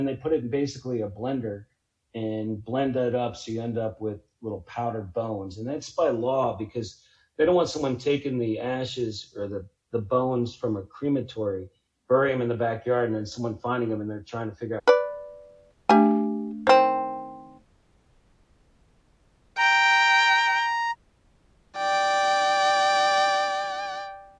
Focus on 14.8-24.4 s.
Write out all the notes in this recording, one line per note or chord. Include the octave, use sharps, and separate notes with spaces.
B4 D5
A3 D4 G4 G#5
D#3 C4 C5
G5 A#5
D5 G5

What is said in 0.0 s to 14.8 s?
they put it in basically a blender and blend it up so you end up with little powdered bones. And that's by law because they don't want someone taking the ashes or the, the bones from a crematory, bury them in the backyard, and then someone finding them and they're trying to figure